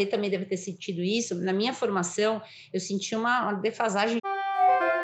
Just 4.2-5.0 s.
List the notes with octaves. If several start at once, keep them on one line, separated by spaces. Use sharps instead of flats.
G4
F#5
C5
F4 E5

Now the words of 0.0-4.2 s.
também deve ter sentido isso. Na minha formação, eu senti uma, uma defasagem